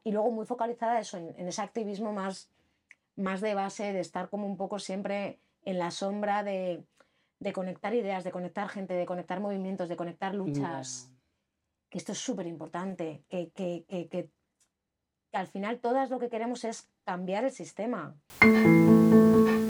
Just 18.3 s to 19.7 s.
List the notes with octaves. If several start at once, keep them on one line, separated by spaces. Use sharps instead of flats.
A3 C7
E3
A3
A3
A3